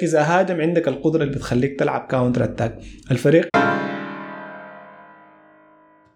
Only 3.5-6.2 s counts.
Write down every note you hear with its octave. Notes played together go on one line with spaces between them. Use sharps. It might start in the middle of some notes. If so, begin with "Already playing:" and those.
G#1 C#3 G3 F4 A4 F5